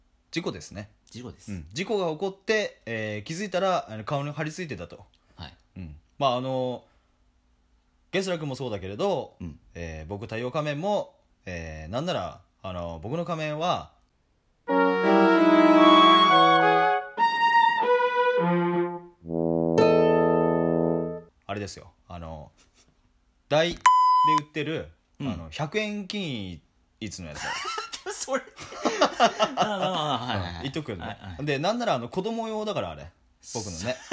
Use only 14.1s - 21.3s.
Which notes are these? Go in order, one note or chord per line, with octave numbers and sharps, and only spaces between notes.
F#3 C#4 A#4
G3 E4
F#3 G#3 D#4
C#6
E3 C#5 F#5
G#4
A#5
B4
F3
E2
A4 D#5